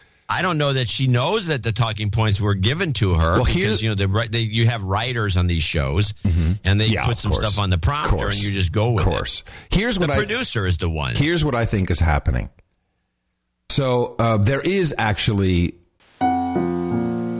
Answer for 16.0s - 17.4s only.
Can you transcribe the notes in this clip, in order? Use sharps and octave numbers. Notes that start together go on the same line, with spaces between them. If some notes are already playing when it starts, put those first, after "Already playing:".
F2 F#5
F3
A#2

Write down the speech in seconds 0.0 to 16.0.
I don't know that she knows that the talking points were given to her Well, because here's- you know they, they you have writers on these shows and they Yeah, put some course. stuff on the prompter and you just go with Of course. Here's it. The what I producer is the one. Here's what I think is happening. So uh, there is actually